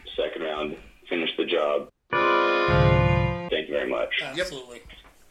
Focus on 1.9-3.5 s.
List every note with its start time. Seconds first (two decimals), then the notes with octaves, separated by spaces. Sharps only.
2.13 G#3 C4 F4 B4 D5
2.68 C2 G#2 D3 F3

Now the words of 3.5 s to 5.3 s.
Thank you very much. Absolutely.